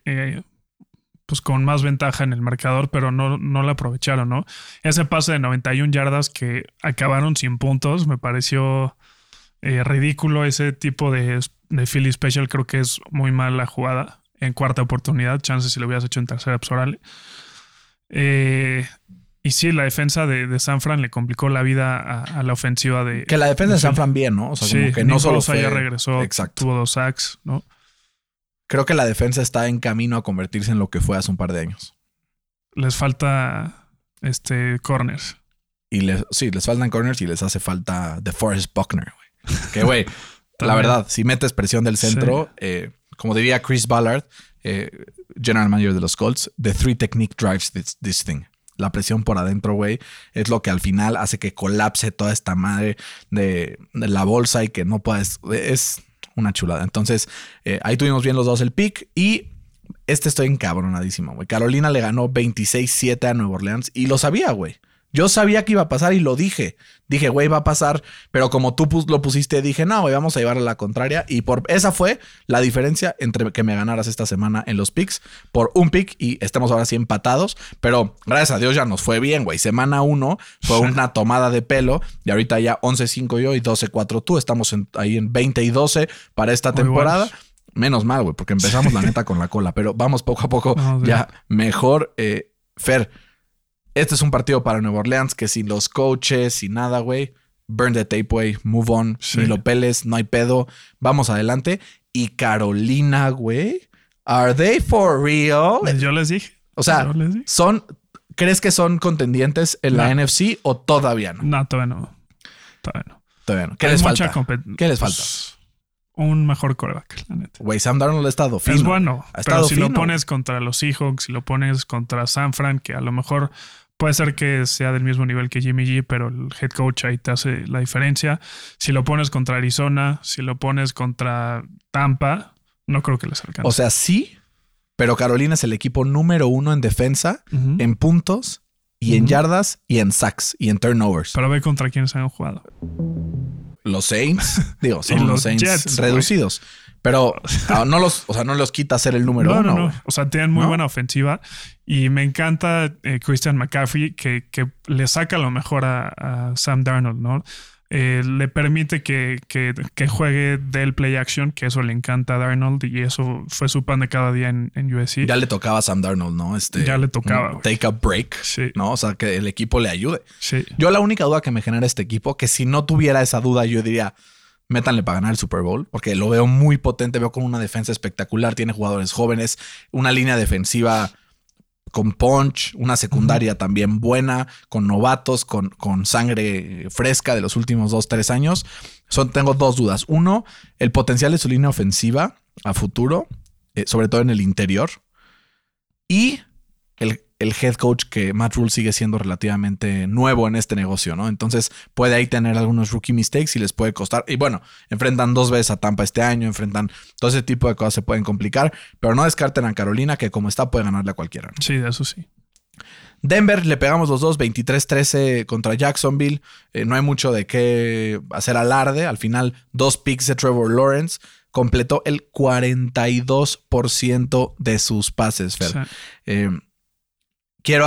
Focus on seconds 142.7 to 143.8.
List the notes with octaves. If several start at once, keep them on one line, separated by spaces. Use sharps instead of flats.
E2
E3
E2
C3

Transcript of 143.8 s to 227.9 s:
los Saints, digo, son los los Saints Jets, reducidos, pero ah, no los, o sea, no los quita ser el número No, uno. no, no. O sea, tienen muy buena ofensiva. Y me encanta eh, Christian McCaffrey, que, que le saca lo mejor a, a Sam Darnold, ¿no? Eh, le permite que, que, que juegue del play action, que eso le encanta a Darnold y eso fue su pan de cada día en, en USC. Ya le tocaba a Sam Darnold, ¿no? Este, Ya le tocaba. Take a break, Sí. ¿no? O sea, que el equipo le ayude. Sí. Yo la única duda que me genera este equipo, que si no tuviera esa duda, yo diría, métanle para ganar el Super Bowl, porque lo veo muy potente, veo con una defensa espectacular, tiene jugadores jóvenes, una línea defensiva con punch, una secundaria también buena, con novatos, con, con sangre fresca de los últimos dos, tres años. Son, tengo dos dudas. Uno, el potencial de su línea ofensiva a futuro, eh, sobre todo en el interior. Y el, el head coach que Matt Rule sigue siendo relativamente nuevo en este negocio, ¿no? Entonces puede ahí tener algunos rookie mistakes y les puede costar. Y bueno, enfrentan dos veces a Tampa este año, enfrentan todo ese tipo de cosas se pueden complicar, pero no descarten a Carolina que como está puede ganarle a cualquiera. ¿no? Sí, de eso sí. Denver le pegamos los dos, 23-13 contra Jacksonville. Eh, no hay mucho de qué hacer alarde. Al final, dos picks de Trevor Lawrence. Completó el 42% de sus pases, Fer. Sí. Eh, quiero